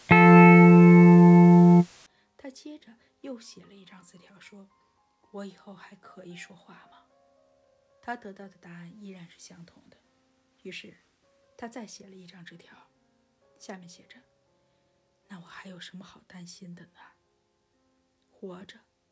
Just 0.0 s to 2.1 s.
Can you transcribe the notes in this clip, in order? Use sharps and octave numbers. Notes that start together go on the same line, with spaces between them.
F3 A4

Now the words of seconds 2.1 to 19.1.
他接着又写了一张字条说：“我以后还可以说话吗？”他得到的答案依然是相同的。于是，他再写了一张纸条，下面写着：“那我还有什么好担心的呢？活着。”